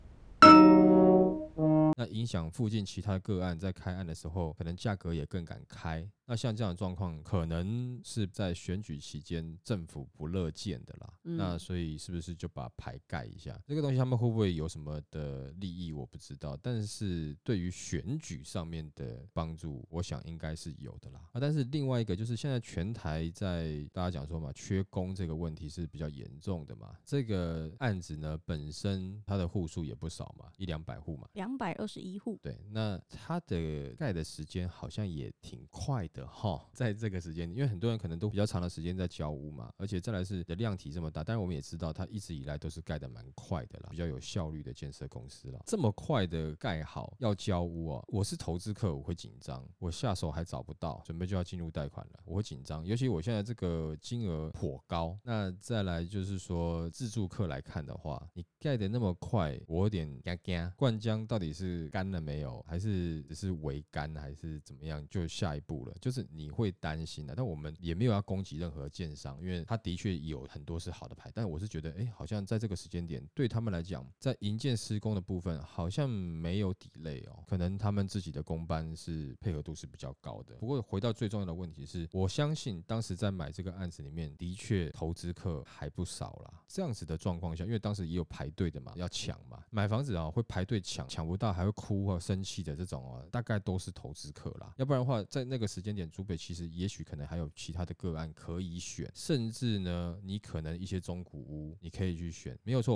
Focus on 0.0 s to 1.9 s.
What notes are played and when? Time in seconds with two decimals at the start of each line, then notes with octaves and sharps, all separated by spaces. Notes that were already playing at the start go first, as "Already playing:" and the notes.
0.42 D#2 F#3 D#4 E6
1.57 D#3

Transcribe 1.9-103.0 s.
那影响附近其他个案在开案的时候，可能价格也更敢开。那像这样的状况，可能是在选举期间政府不乐见的啦。那所以是不是就把牌盖一下？这个东西他们会不会有什么的利益？我不知道。但是对于选举上面的帮助，我想应该是有的啦。啊，但是另外一个就是现在全台在大家讲说嘛，缺工这个问题是比较严重的嘛。这个案子呢本身它的户数也不少嘛，一两百户嘛，两百二十一户。对，那它的盖的时间好像也挺快的。的哈，在这个时间，因为很多人可能都比较长的时间在交屋嘛，而且再来是的量体这么大，但是我们也知道它一直以来都是盖的蛮快的啦，比较有效率的建设公司了。这么快的盖好要交屋哦，我是投资客，我会紧张，我下手还找不到，准备就要进入贷款了，我会紧张，尤其我现在这个金额颇高。那再来就是说自住客来看的话，你盖的那么快，我有点惊惊。灌浆到底是干了没有，还是只是微干，还是怎么样？就下一步了，就就是你会担心的。但我们也没有要攻击任何建商，因为他的确有很多是好的牌。但我是觉得，哎，好像在这个时间点，对他们来讲，在营建施工的部分，好像没有底类哦。可能他们自己的工班是配合度是比较高的。不过回到最重要的问题是，我相信当时在买这个案子里面，的确投资客还不少啦。这样子的状况下，因为当时也有排队的嘛，要抢嘛，买房子啊会排队抢，抢不到还会哭或生气的这种啊，大概都是投资客啦。要不然的话，在那个时间，点竹北其实也许可能还有其他的个案可以选，甚至呢，你可能一些中古屋你可以去选，没有错。